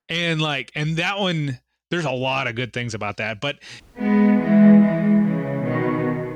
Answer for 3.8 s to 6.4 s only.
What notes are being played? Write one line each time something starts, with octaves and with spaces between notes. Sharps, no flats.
G#3 B3
E3 G#3
E3 G#3
C#3 E3
B2 D#3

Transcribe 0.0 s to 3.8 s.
and like and that one there's a lot of good things about that but